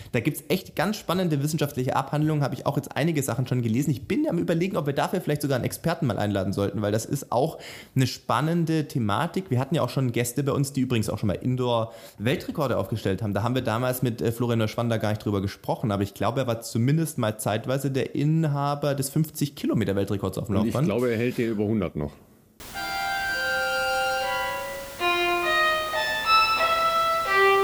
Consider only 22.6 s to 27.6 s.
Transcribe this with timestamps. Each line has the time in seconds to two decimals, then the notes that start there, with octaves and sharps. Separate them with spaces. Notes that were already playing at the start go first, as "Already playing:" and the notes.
22.75 E4 F5 G5
23.31 C5 F6
24.20 C#5 B5
24.99 F4
25.42 D#5
25.95 A5
26.26 E6
26.58 E5
27.27 G4